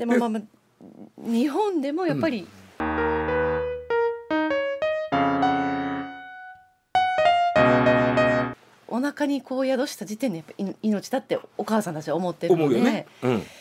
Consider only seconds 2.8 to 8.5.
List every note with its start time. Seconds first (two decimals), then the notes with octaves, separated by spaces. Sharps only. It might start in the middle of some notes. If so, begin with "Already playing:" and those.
Already playing: D#2 D#3
2.98 A#4
3.28 B4
3.90 A#4
4.31 D#4
4.50 C#5
4.82 D#5
5.12 F2 C#3 F5
5.42 F#5
6.95 F#5
7.18 D#5
7.25 F5
7.56 C#2 B2 D#5
7.86 D#5
8.17 D#5